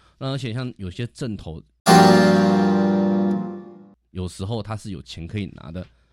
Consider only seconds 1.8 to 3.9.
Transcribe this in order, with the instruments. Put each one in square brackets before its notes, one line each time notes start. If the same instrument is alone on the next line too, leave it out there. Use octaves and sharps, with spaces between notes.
[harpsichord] G2 A#2 F3 F#4 F5 G5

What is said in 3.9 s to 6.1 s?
有时候他是有钱可以拿的，